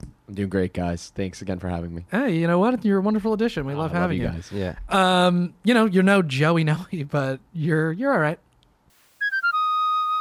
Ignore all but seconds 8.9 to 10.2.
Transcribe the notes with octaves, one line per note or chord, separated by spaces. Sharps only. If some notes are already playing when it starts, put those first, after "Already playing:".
G#6
G6
F6
D#6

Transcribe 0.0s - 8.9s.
I'm doing great, guys. Thanks again for having me. Hey, you know what? You're a wonderful addition. We love I having you you. guys. Yeah. Um, you know, you're no Joey Noe, but you're you're all right.